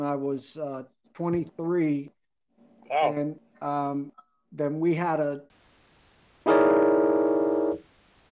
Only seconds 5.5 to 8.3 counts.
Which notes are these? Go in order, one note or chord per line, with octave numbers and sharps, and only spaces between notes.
D#4 E4 G#4 A#4 C#5 D5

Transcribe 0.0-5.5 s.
I was uh, 23. Wow. And um, then we had a,